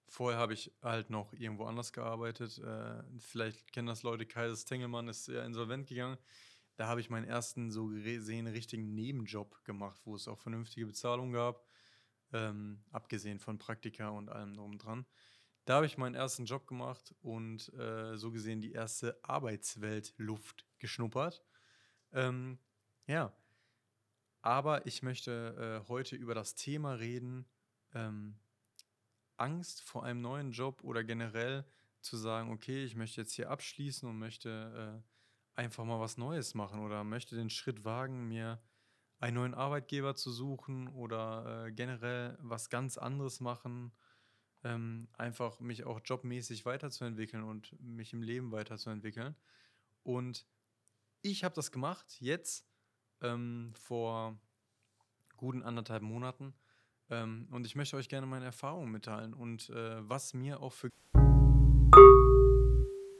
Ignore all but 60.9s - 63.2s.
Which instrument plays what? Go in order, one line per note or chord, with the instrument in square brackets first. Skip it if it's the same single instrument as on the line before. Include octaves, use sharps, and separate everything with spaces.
[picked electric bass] A#1 C#3
[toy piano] G4 D#6